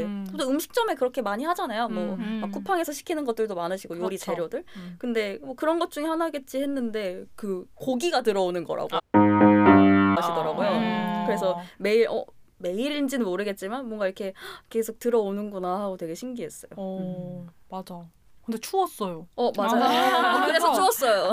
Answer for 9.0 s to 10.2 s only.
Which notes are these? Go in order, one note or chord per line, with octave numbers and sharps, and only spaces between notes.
G#2
G#2
G2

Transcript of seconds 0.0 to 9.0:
음. 또 음식점에 그렇게 많이 하잖아요. 뭐 음. 막 쿠팡에서 시키는 것들도 많으시고 요리 그렇죠. 재료들. 음. 근데 뭐 그런 것 중에 하나겠지 했는데 그 고기가 들어오는 거라고 아.